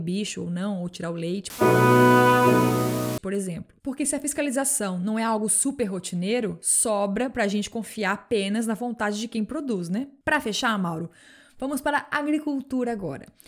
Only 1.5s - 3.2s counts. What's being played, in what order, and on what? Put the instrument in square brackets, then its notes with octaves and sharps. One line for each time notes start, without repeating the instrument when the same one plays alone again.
[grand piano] B2 F#3 A3 D#4 [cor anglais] B3
[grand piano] B2 F#3 A3 D#4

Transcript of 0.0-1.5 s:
bicho ou não, ou tirar o leite,